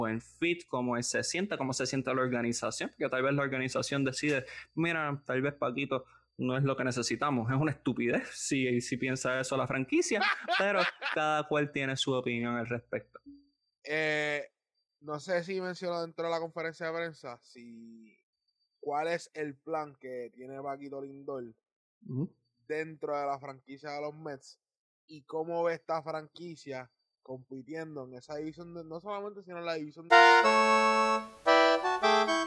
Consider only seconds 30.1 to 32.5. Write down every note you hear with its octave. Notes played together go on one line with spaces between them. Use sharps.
F4 A#4 F5 F#5 A#5
A3 C#5 E6
E4 B4 D5 E5 G5
F#4 A5
A3 G#4 E5 G5 D6
E4 C#6 G6